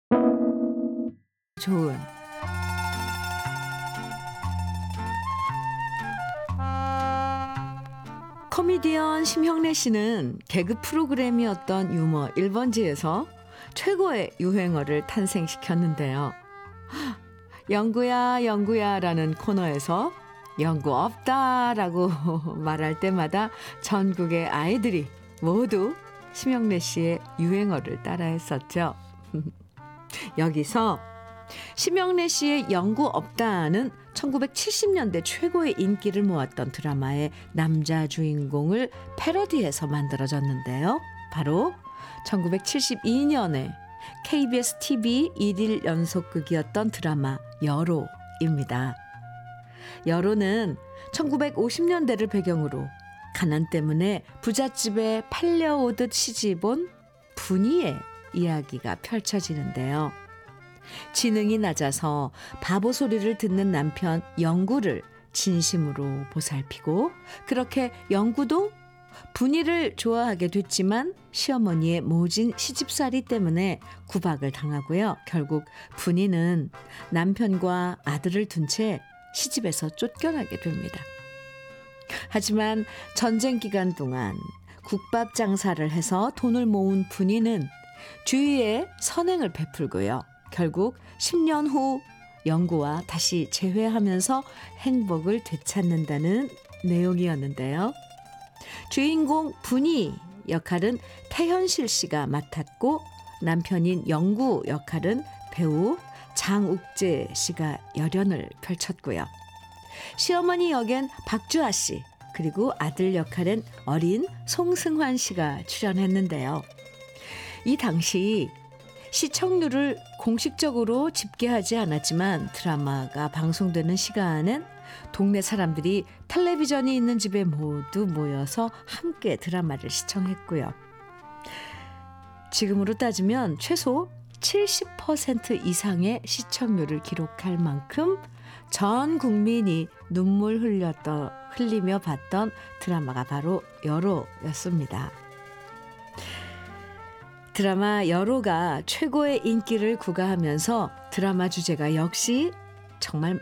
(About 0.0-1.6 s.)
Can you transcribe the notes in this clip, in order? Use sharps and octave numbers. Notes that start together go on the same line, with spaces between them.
A#3 B3 C#4 E4 D#5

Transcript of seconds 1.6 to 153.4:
좋은 코미디언 심형래 씨는 개그 프로그램이었던 유머 1번지에서 최고의 유행어를 탄생시켰는데요. 영구야, 영구야 라는 코너에서 영구 없다 라고 말할 때마다 전국의 아이들이 모두 심영래 씨의 유행어를 따라 했었죠. 여기서 심영래 씨의 영구 없다는 1970년대 최고의 인기를 모았던 드라마의 남자 주인공을 패러디해서 만들어졌는데요. 바로 1972년에 KBS TV 1일 연속극이었던 드라마 여로입니다. 여로는 1950년대를 배경으로 가난 때문에 부잣집에 팔려오듯 시집온 분이의 이야기가 펼쳐지는데요. 지능이 낮아서 바보 소리를 듣는 남편 영구를 진심으로 보살피고 그렇게 영구도 분이를 좋아하게 됐지만 시어머니의 모진 시집살이 때문에 구박을 당하고요. 결국 분이는 남편과 아들을 둔채 시집에서 쫓겨나게 됩니다. 하지만 전쟁 기간 동안 국밥 장사를 해서 돈을 모은 분이는 주위에 선행을 베풀고요. 결국 10년 후 영구와 다시 재회하면서 행복을 되찾는다는 내용이었는데요. 주인공 분이 역할은 태현실 씨가 맡았고 남편인 영구 역할은 배우 장욱재 씨가 열연을 펼쳤고요. 시어머니 역엔 박주아 씨, 그리고 아들 역할은 어린 송승환 씨가 출연했는데요. 이 당시 시청률을 공식적으로 집계하지 않았지만 드라마가 방송되는 시간은 동네 사람들이 텔레비전이 있는 집에 모두 모여서 함께 드라마를 시청했고요. 지금으로 따지면 최소 70% 이상의 시청률을 기록할 만큼 전 국민이 눈물 흘렸던, 흘리며 봤던 드라마가 바로 여로였습니다. 드라마 여로가 최고의 인기를 구가하면서 드라마 주제가 역시 정말